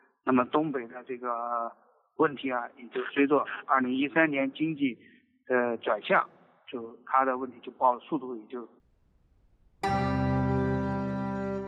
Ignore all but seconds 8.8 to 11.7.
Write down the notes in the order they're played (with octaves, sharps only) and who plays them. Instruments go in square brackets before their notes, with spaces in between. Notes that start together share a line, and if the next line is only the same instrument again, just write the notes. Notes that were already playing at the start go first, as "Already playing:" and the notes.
[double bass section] E2 C3 [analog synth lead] G3 [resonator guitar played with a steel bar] G4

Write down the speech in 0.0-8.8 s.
那么东北的这个。问题啊，也就随着二零一三年经济的转向，就它的问题就爆，速度也就